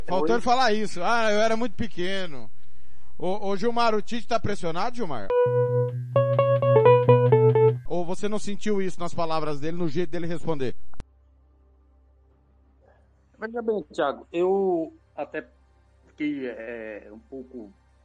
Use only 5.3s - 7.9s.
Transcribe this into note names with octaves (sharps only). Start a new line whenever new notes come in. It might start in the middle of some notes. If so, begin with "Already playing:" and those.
Already playing: B4
B2
B2
B2
B2 C#5
B2 C#5
B2 C#5
A4
B2 B4
B2 B4
B2 A4
B2 A4